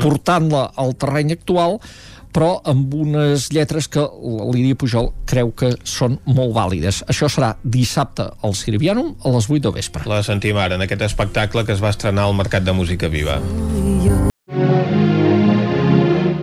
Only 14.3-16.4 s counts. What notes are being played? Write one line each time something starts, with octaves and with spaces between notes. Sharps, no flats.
D#2 C#3 F#3 F#4
G#2 D#3 G#3 F4
G#2 D#3 G#3
A#2 F3 G#3
F2 C#3 F3 G#3 F4
D#2 D#3 F#3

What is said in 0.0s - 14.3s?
portant-la al terreny actual, però amb unes lletres que la Lídia Pujol creu que són molt vàlides. Això serà dissabte al Sirvianum a les 8 de vespre. La sentim ara en aquest espectacle que es va estrenar al Mercat de Música Viva.